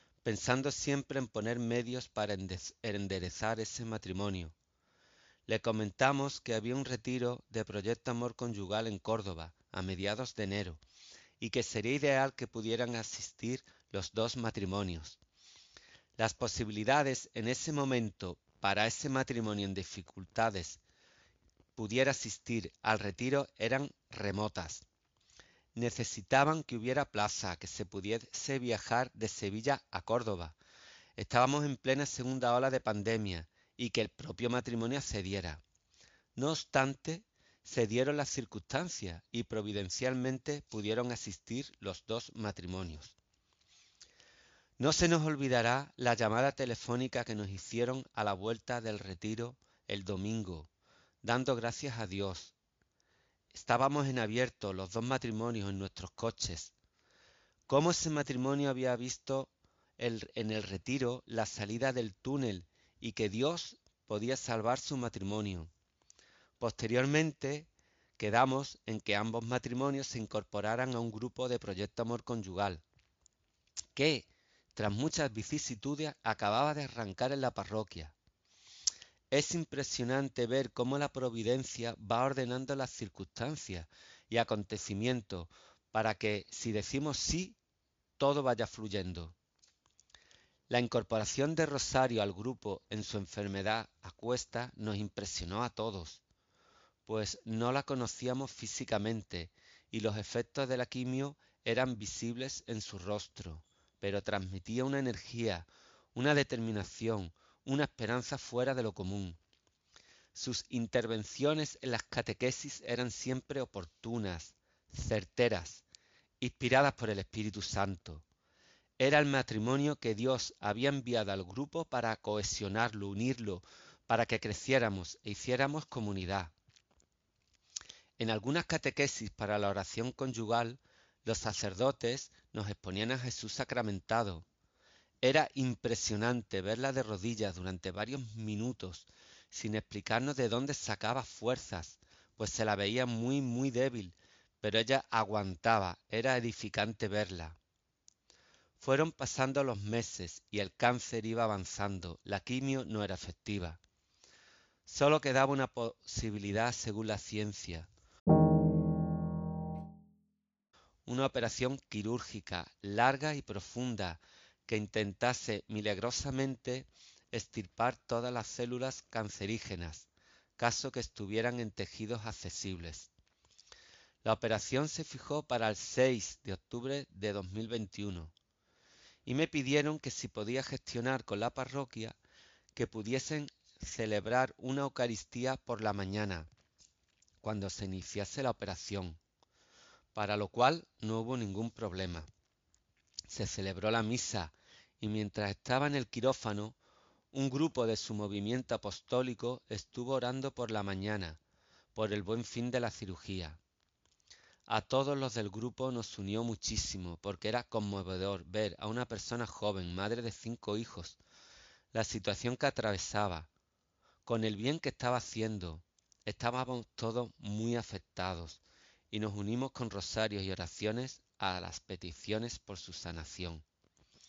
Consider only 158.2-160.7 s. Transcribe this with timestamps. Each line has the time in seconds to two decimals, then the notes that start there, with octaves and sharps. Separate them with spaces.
158.27 E1 D#3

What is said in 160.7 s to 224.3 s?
una operación quirúrgica larga y profunda que intentase milagrosamente extirpar todas las células cancerígenas, caso que estuvieran en tejidos accesibles. La operación se fijó para el 6 de octubre de 2021 y me pidieron que si podía gestionar con la parroquia que pudiesen celebrar una Eucaristía por la mañana, cuando se iniciase la operación, para lo cual no hubo ningún problema. Se celebró la misa y mientras estaba en el quirófano un grupo de su movimiento apostólico estuvo orando por la mañana, por el buen fin de la cirugía. A todos los del grupo nos unió muchísimo, porque era conmovedor ver a una persona joven, madre de cinco hijos, la situación que atravesaba, con el bien que estaba haciendo. Estábamos todos muy afectados y nos unimos con rosarios y oraciones a las peticiones por su sanación.